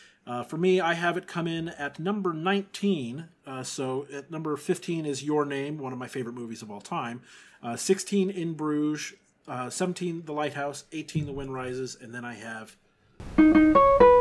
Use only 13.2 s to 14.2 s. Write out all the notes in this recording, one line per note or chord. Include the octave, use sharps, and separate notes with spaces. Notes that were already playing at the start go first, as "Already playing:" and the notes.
D#4
D#4
C#5
B4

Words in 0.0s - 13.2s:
Uh, for me, I have it come in at number 19. Uh, so at number 15 is Your Name, one of my favorite movies of all time. Uh, 16 In Bruges, uh, 17 The Lighthouse, 18 The Wind Rises, and then I have